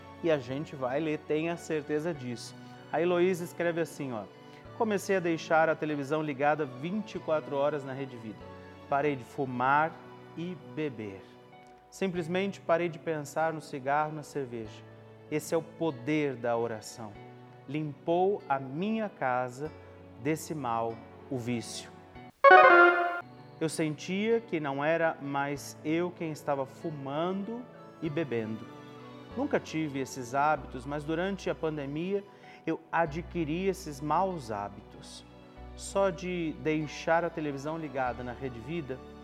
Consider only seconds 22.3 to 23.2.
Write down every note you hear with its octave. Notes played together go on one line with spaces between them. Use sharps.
C#5
F#4
D#5
C5
F4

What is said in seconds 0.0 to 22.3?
e a gente vai ler, tenha certeza disso. A Heloísa escreve assim, ó: Comecei a deixar a televisão ligada 24 horas na Rede Vida. Parei de fumar e beber. Simplesmente parei de pensar no cigarro, na cerveja. Esse é o poder da oração. Limpou a minha casa desse mal, o vício.